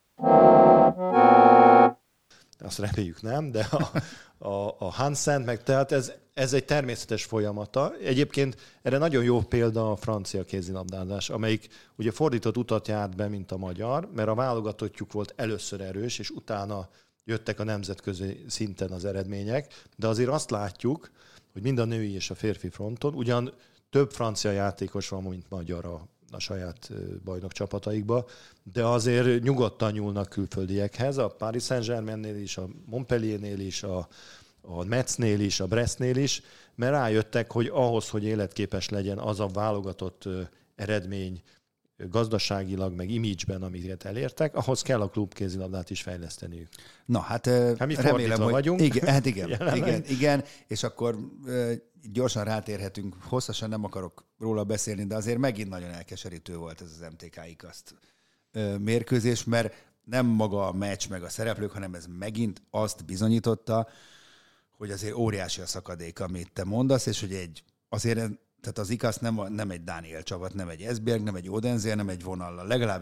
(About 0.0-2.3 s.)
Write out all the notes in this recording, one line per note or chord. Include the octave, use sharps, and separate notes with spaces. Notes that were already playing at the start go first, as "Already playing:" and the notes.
D2 D#3 E3 F#3 A#3 C4
F#3
A#2 B3 C4 F#4 A#4 G#5